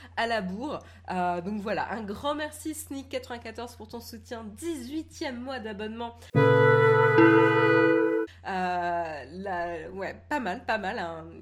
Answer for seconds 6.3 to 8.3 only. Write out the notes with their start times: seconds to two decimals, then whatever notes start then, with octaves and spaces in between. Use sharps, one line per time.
6.35 A#2 C#3 A#3 G#4 A4 B4
7.18 E4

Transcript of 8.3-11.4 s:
ouais, pas mal, pas mal. Un